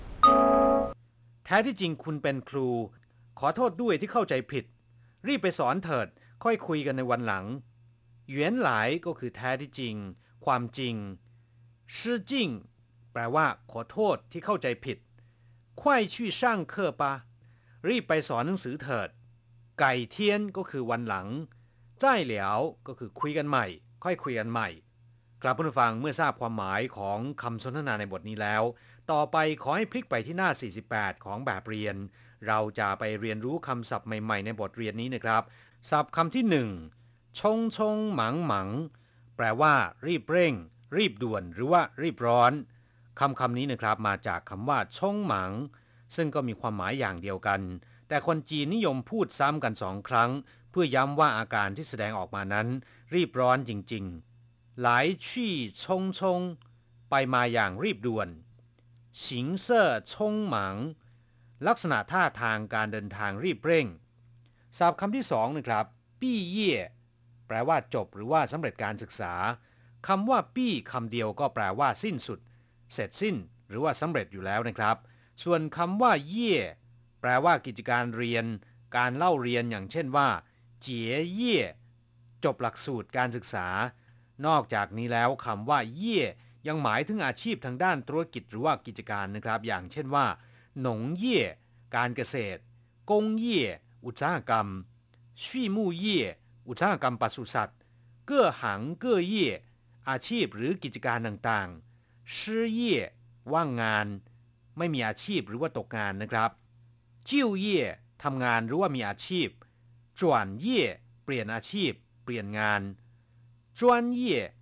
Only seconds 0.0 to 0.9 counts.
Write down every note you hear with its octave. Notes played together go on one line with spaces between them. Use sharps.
A3 B3 C#4 D#6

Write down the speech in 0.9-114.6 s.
แท้ที่จริงคุณเป็นครูขอโทษด้วยที่เข้าใจผิดรีบไปสอนเถิดค่อยคุยกันในวันหลังเหวียนหลายก็คือแท้ที่จริงความจริงชื่อจริงแปลว่าขอโทษที่เข้าใจผิดควายชี่ช่างเคอปะรีบไปสอนหนังสือเถิดไก่เทียนก็คือวันหลังจ้ายเหลียวก็คือคุยกันใหม่ค่อยคุยกันใหม่กลับผู้ฟังเมื่อทราบความหมายของคำสนทนาในบทนี้แล้วต่อไปขอให้พลิกไปที่หน้า 48 ของแบบเรียน เราจะไปเรียนรู้คำศัพท์ใหม่ ๆ ในบทเรียนนี้นะครับศัพท์คำที่หนึ่งชงชงหมังหมังแปลว่ารีบเร่งรีบด่วน หรือว่า รีบร้อนคำคำนี้นะครับมาจากคำว่าชงหมังซึ่งก็มีความหมายอย่างเดียวกันแต่คนจีนนิยมพูดซ้ำกันสองครั้งเพื่อย้ำว่าอาการที่แสดงออกมานั้นรีบร้อนจริงๆ หลายชี่ชงชงไปมาอย่างรีบด่วนสิงเซ่อชงหมังลักษณะท่าทางการเดินทางรีบเร่งศัพท์คำที่สองนะครับปี้เย่แปลว่าจบหรือว่าสำเร็จการศึกษาคำว่าปี้คำเดียวก็แปลว่า สิ้นสุดเสร็จสิ้นหรือว่าสำเร็จอยู่แล้วนะครับส่วนคำว่า เย่แปลว่ากิจการเรียนการเล่าเรียนอย่างเช่นว่าเจี๋ยเย่จบหลักสูตรการศึกษานอกจากนี้แล้วคำว่า เย่ยังหมายถึงอาชีพทางด้านธุรกิจหรือว่ากิจการนะครับ อย่างเช่นว่าหนงเย่การเกษตรกงเย่อุตสาหกรรมชี่มู่เย่อุตสาหกรรมปศุสัตว์เก้อหังเก้อเย่อาชีพหรือกิจการต่างๆชื่อเย่ว่างงานไม่มีอาชีพหรือว่าตกงานนะครับจิ้วเย่ทำงานหรือว่ามีอาชีพจวนเย่เปลี่ยนอาชีพเปลี่ยนงานจวนเย่